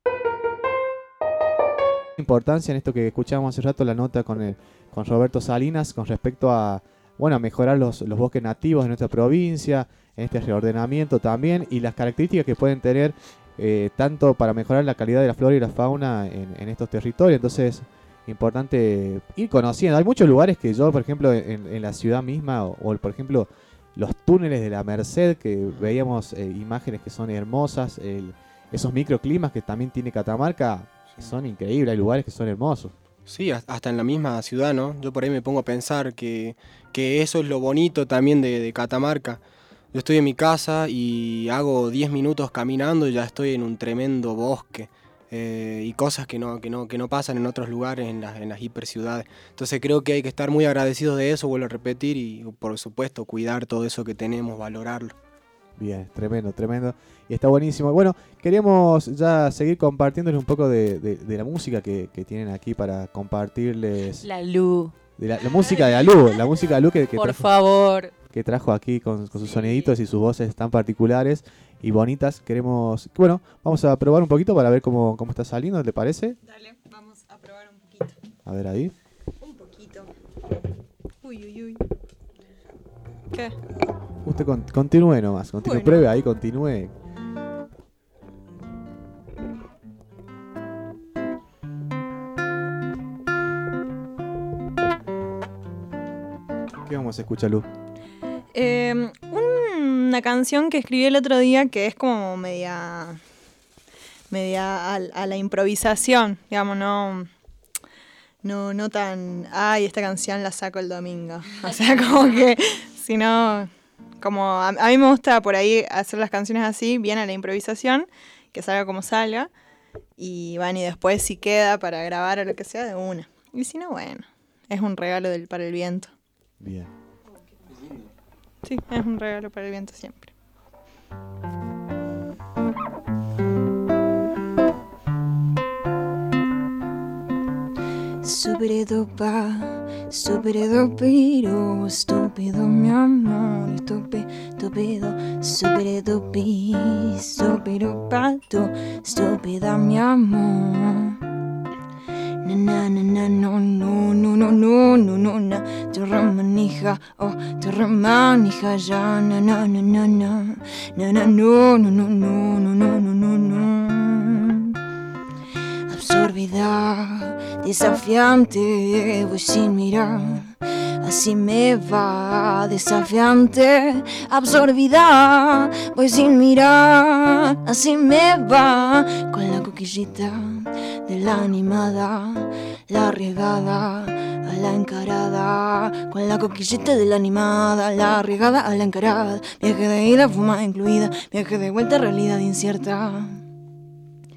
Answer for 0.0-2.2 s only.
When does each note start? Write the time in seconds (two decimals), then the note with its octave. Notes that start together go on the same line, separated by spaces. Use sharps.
0.06 B4
0.25 A#4
0.44 A#4
0.64 C5
1.21 D#5
1.41 D#5
1.59 D5
1.78 C#5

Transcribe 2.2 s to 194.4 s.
importancia en esto que escuchábamos hace rato, la nota con, el- con Roberto Salinas, con respecto a, bueno, a mejorar los, los bosques nativos de nuestra provincia, en este reordenamiento también, y las características que pueden tener eh, tanto para mejorar la calidad de la flora y la fauna en estos territorios. Entonces, importante ir conociendo. Hay muchos lugares que yo, por ejemplo, en, en la ciudad misma, o, o, por ejemplo, los túneles de la Merced, que veíamos eh, imágenes que son hermosas, el- esos microclimas que también tiene Catamarca, son increíbles, hay lugares que son hermosos. Sí, has- hasta en la misma ciudad, ¿no? Yo por ahí me pongo a pensar que, que eso es lo bonito también de, de Catamarca. Yo estoy en mi casa y hago 10 minutos caminando y ya estoy en un tremendo bosque. Eh, y cosas que no, que, no, que no pasan en otros lugares, en las, en las hiperciudades. Entonces creo que hay que estar muy agradecidos de eso, vuelvo a repetir, y por supuesto cuidar todo eso que tenemos, valorarlo. Bien, tremendo, tremendo. Y está buenísimo. Bueno, queríamos ya seguir compartiéndoles un poco de, de- de la música que, que tienen aquí para compartirles. La luz. de la, la música de Alú, la música de Alú que, que Por trajo- favor. que trajo aquí con, con sus soniditos y sus voces tan particulares y bonitas. Queremos, bueno, vamos a probar un poquito para ver cómo, cómo está saliendo, ¿te parece? Dale, vamos a probar un poquito. A ver ahí. Un poquito. Uy, uy, uy. ¿Qué? Usted con- continúe nomás, continúe, Bueno. pruebe ahí, continúe. ¿Qué vamos a escuchar, Lu? Eh, una canción que escribí el otro día que es como media. media al- a, la improvisación, digamos, no. no, no tan, ay, esta canción la saco el domingo. O sea, como que, si no, como a, a mí me gusta por ahí hacer las canciones así, bien a la improvisación, que salga como salga. Y van y después si queda para grabar o lo que sea, de una. Y si no, bueno, es un regalo del, para el viento. Bien. Sí, es un regalo para el viento siempre. Estúpido pa, estúpido mi amor, estúpido, estúpido, estúpido pi, estúpido pato, estúpida mi amor. Na na na no no no no no no no na tu remanija oh tu remanija ya na na na na na na no no no no no no no no absorbida, desafiante, voy sin mirar. Así me va, desafiante, absorbida, voy sin mirar. Así me va, con la coquillita de la animada, la arriesgada a la encarada. Con la coquillita de la animada, la arriesgada a la encarada. Viaje de ida, fuma incluida, viaje de vuelta, realidad incierta.